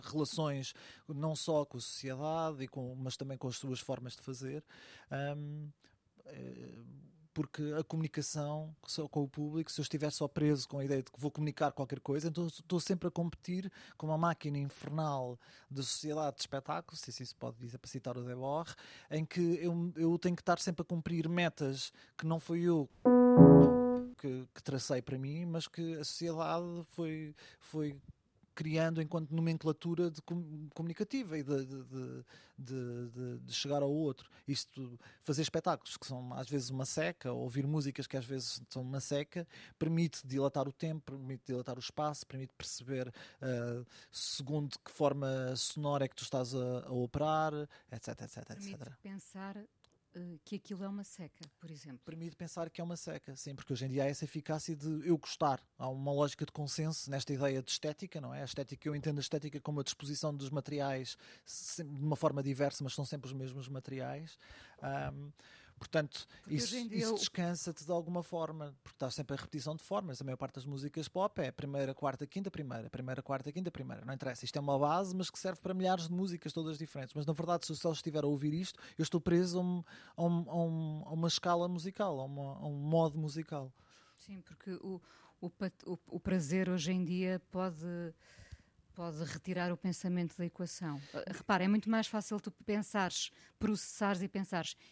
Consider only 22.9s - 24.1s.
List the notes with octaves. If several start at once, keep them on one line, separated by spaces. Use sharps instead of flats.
B3
E2 C#3 E3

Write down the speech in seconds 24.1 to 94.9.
que, que tracei para mim, mas que a sociedade foi, foi criando enquanto nomenclatura de comunicativa e de, de, de, chegar ao outro. Isto, fazer espetáculos que são às vezes uma seca, ouvir músicas que às vezes são uma seca, permite dilatar o tempo, permite dilatar o espaço, permite perceber uh, segundo que forma sonora é que tu estás a, a operar, etc, etc, permite etc. pensar eh, que aquilo é uma seca, por exemplo. Permite pensar que é uma seca, sim, porque hoje em dia há essa eficácia de eu gostar. Há uma lógica de consenso nesta ideia de estética, não é? A estética, eu entendo a estética como a disposição dos materiais de uma forma diversa, mas são sempre os mesmos materiais. Um, Portanto, porque isso, isso descansa-te de alguma forma, porque estás sempre a repetição de formas. A maior parte das músicas pop é primeira, quarta, quinta, primeira, primeira, quarta, quinta, primeira. Não interessa. Isto é uma base, mas que serve para milhares de músicas, todas diferentes. Mas na verdade, se eu só estiver a ouvir isto, eu estou preso a, um, a, um, a uma escala musical, a, uma, a, um modo musical. Sim, porque o, o, o, o prazer hoje em dia pode pode retirar o pensamento da equação. Uh, repara, é muito mais fácil tu pensares, processares e pensares